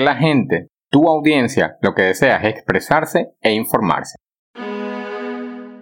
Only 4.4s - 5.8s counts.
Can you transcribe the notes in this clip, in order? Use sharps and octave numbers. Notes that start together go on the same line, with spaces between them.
G#3 B3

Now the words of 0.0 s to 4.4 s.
la gente, tu audiencia, lo que desea es expresarse e informarse.